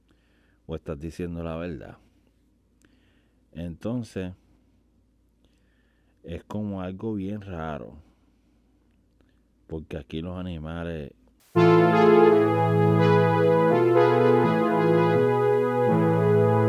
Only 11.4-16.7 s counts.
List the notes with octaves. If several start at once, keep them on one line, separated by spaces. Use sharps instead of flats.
A2 E3 F4 A4
G#4
A2 E3
A2 E3 G#4 B4
G#4
B2 F4 A4
G#4 B4
G#4 B4
A2 E3 G#4 B4
F4
G#4
G#4 B4
B2
A2 E3